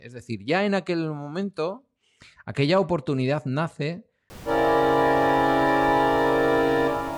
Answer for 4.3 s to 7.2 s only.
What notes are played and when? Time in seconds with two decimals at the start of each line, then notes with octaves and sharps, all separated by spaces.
4.47 C#3 C4 C#4 E4 A#4 D5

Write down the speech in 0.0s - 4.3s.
Es decir, ya en aquel momento, aquella oportunidad nace